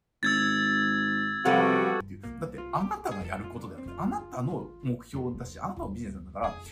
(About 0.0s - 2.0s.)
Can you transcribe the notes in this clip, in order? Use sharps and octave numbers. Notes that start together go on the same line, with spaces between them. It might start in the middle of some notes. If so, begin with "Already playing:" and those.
G#1 E6 G#6 A6
C3 F3 G3 B3 F#4 A4 F#5